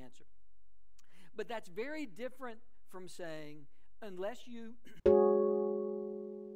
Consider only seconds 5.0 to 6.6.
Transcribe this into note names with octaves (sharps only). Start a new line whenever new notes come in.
G#3 F#4 G#4 C#5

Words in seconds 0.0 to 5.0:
answer. But that's very different from saying, unless you